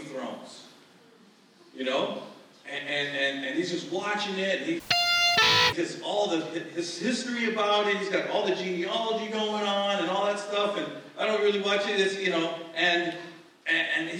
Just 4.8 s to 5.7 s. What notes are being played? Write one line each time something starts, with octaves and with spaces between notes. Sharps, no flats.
F5
A4 B4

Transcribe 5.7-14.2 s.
has all the his history about it. He's got all the genealogy going on and all that stuff. And I don't really watch it. It's, you know, and, and, and he